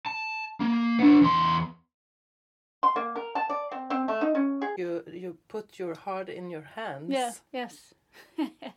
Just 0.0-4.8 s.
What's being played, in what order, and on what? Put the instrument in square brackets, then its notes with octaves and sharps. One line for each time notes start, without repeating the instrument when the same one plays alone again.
[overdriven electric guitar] A5
A#3
B3 D4
E2 C6
[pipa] C6
A#3
A#4
A5
D5
C4
C4
A3
D#4
C#4
G#4